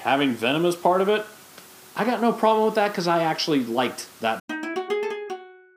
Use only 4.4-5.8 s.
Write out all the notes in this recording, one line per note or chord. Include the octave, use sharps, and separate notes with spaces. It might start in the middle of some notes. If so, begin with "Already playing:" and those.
D#4
E4
F#4
G#4
A4
G#4
F#4